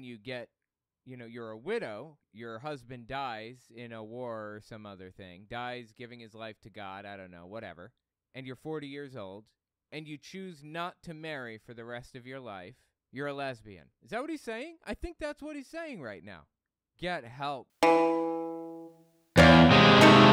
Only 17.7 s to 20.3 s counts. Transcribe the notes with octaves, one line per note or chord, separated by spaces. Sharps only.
E3
E2 C#5 D5 F5
C3 G#3
A3 D#4 A4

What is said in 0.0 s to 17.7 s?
you get, you know, you're a widow, your husband dies in a war or some other thing, dies giving his life to God, I don't know, whatever, and you're 40 years old, and you choose not to marry for the rest of your life, you're a lesbian. Is that what he's saying? I think that's what he's saying right now. Get help,